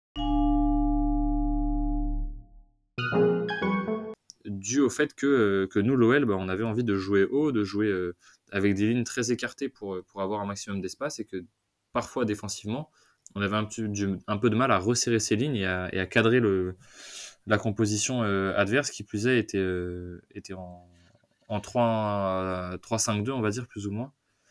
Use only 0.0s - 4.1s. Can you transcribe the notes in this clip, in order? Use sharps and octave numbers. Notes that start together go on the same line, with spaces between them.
D1 D4 F5 G#5
B2 D#6 F6 F#6
A#2 F3 G#3 A#3 C4 G#4
G#5 G6 G#6
F2 G3 B4 C#6
A3